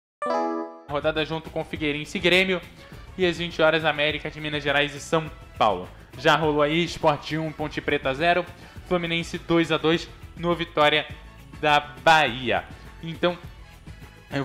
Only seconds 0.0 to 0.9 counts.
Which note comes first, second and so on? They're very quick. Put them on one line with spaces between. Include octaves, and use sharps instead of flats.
D5 B3 E4 G#4